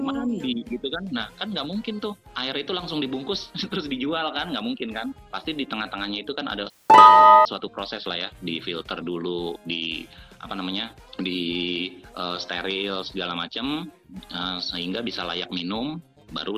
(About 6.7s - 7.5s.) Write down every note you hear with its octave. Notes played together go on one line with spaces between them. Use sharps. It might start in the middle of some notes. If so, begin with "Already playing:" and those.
D#5 A5 B5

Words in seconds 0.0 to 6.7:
mandi gitu kan. Nah kan nggak mungkin tuh air itu langsung dibungkus terus dijual kan, nggak mungkin kan. Pasti di tengah-tengahnya itu kan ada